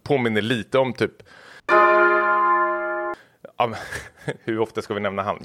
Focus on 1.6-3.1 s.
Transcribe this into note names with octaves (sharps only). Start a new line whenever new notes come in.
G#3 F4 D5